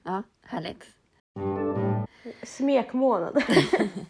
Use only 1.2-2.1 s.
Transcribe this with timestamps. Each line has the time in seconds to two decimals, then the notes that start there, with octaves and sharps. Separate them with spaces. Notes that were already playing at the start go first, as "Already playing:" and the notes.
1.36 G2 G3
1.56 D4 A4
1.75 A2 G3